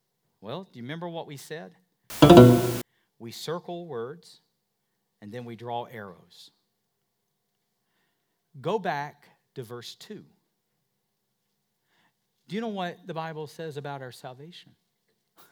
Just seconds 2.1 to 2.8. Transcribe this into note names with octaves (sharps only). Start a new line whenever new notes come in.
D3
F3
B2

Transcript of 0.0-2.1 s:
Well, do you remember what we said?